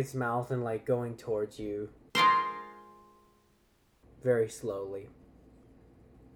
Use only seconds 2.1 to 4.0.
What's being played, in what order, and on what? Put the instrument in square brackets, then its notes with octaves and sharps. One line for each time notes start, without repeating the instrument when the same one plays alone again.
[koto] G#3 F4 A#4 C5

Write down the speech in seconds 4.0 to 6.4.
very slowly.